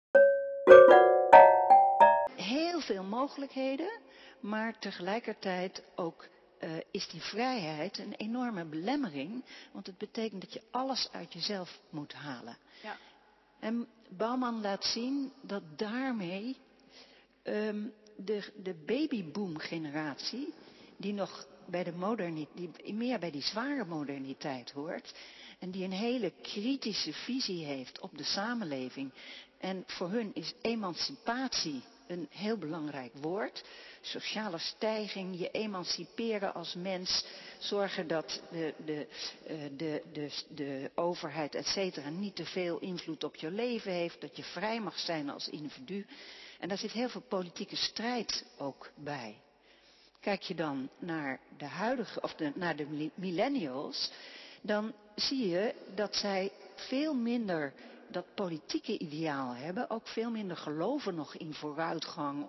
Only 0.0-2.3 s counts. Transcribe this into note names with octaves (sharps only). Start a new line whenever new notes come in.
C#5
F#4 A#4 C5 C#5 D6
F4 B4 D5 F#5
C#5 D#5 F5 F#5 A5 A#5
G5
D5 E5 A#5